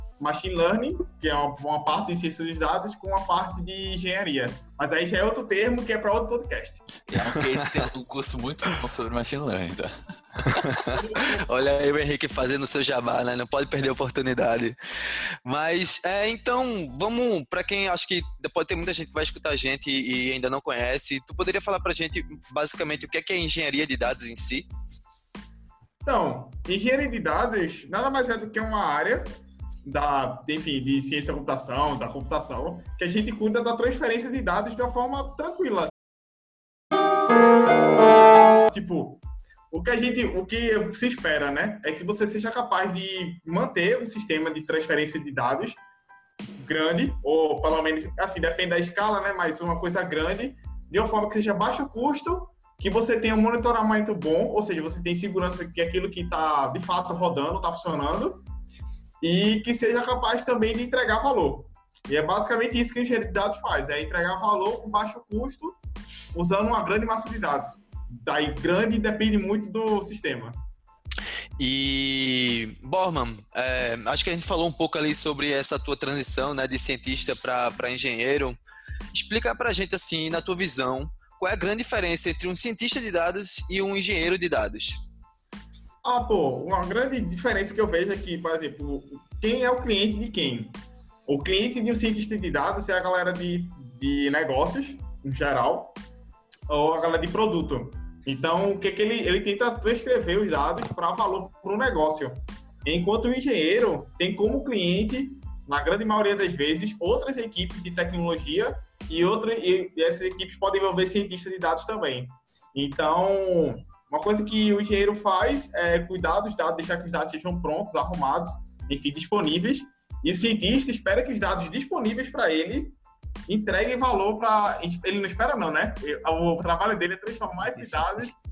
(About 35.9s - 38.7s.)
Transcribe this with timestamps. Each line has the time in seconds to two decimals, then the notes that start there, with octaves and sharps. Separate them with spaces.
36.91 D#4 G4 F#5
37.29 A#3 G#4 A4 B4
37.66 D#2 B4 F5 F#5
37.98 A3 D#4 G4
38.35 G#5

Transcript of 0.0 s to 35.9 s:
Machine Learning, que é uma, uma parte de ciência dos dados, com uma parte de engenharia. Mas aí já é outro termo que é para outro podcast. É um case tem um curso muito bom sobre Machine Learning, tá? Olha aí o Henrique fazendo seu jabá, né? Não pode perder a oportunidade. Mas, é, então, vamos, para quem acho que pode ter muita gente que vai escutar a gente e, e ainda não conhece, tu poderia falar para a gente, basicamente, o que é, que é engenharia de dados em si? Então, engenharia de dados nada mais é do que uma área da, enfim, de ciência da computação, da computação, que a gente cuida da transferência de dados de uma forma tranquila.